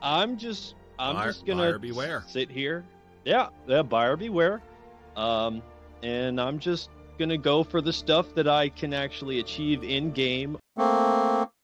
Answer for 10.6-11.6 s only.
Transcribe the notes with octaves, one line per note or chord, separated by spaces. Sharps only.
A3 A#3 C4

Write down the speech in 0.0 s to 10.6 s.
I'm just I'm Buyer- just gonna buyer beware. sit here. Yeah, yeah, buyer beware. Um, and I'm just gonna go for the stuff that I can actually achieve in game,